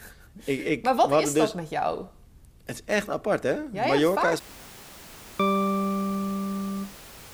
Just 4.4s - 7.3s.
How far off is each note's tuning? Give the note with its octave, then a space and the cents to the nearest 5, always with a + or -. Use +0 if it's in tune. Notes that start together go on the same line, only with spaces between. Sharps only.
G3 +0 D6 +0